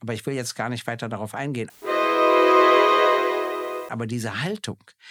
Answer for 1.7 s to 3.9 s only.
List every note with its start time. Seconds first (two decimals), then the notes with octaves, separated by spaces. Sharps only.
1.85 E4 F#4 G#4 B4 C5 D#5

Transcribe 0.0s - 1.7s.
Aber ich will jetzt gar nicht weiter darauf eingehen.